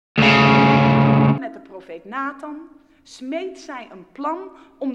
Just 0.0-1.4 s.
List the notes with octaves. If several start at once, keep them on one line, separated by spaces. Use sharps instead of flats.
D2 C#3